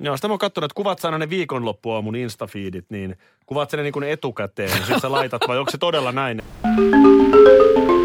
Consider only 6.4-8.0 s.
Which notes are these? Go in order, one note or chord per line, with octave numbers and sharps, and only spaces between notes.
A3
G4
C#4
G4
C4
G#4
C5
A4
C4
F4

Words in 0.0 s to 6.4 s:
Joo, sitä mä oon katsonut, että kuvat aina ne viikonloppuaamun instafiidit, niin kuvat sä ne niin kuin etukäteen, niin sit sä laitat, vai onko se todella näin,